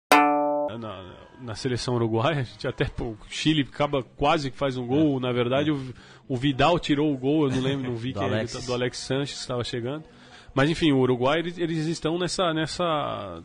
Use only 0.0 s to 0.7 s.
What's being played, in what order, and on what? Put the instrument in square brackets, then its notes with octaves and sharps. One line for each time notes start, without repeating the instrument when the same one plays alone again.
[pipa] D3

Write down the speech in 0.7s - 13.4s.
Na, na seleção uruguaia. A gente até. pô, o Chile acaba quase que faz um gol. Na verdade, o, o Vidal tirou o gol, eu não lembro, não vi Do que Alex. ele, do Alex Sanches que estava chegando. Mas enfim, o Uruguai, eles, eles estão nessa, nessa.